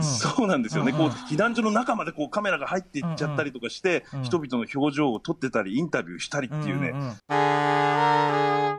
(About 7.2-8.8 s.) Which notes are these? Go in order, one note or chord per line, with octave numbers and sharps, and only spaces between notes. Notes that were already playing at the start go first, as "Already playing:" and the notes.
D3 G#4
G#4
A#4
G#4